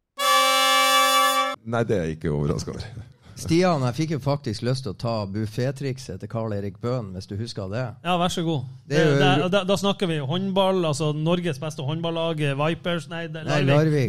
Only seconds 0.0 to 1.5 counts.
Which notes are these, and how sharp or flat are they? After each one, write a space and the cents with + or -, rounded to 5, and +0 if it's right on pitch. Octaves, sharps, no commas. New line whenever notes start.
C4 +25 D5 -30